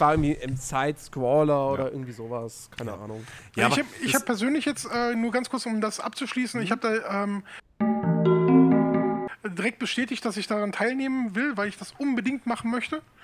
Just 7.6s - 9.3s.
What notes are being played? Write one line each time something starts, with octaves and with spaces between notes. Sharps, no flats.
A3
E3
F#4
C4
A3
A3